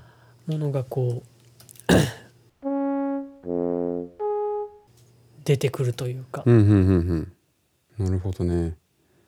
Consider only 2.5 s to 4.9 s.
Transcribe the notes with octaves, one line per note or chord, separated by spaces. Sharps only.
C#4
F2
G#4